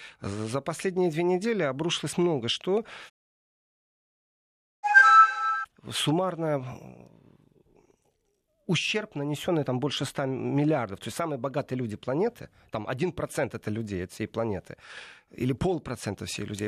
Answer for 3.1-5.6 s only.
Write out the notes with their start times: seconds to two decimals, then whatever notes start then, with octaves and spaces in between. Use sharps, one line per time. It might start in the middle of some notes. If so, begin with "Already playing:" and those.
4.84 G#5
4.93 G6
5.03 E6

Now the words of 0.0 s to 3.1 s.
За последние две недели обрушилось много что.